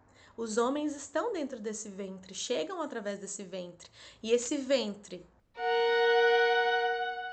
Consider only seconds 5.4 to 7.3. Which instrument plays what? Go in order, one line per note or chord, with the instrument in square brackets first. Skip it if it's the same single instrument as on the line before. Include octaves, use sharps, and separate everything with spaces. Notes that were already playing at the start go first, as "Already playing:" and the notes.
[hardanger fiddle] A#4 [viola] F#5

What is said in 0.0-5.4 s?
os homens estão dentro desse ventre, chegam através desse ventre. E esse ventre,